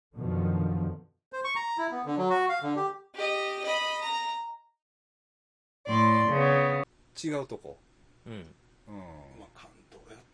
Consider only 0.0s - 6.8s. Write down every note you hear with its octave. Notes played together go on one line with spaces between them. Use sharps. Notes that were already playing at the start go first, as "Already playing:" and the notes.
F#2 B2 D3 D#3 F3
C5
C#6
A#5
E4
B3
D3
F#3
F#4
F5
D3
G4
G4 D#5
D#5 B5
A#5
A2 D5 C6
C#3 B3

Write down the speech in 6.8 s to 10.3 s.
違うとこ。うん。うん。まあ関東やっ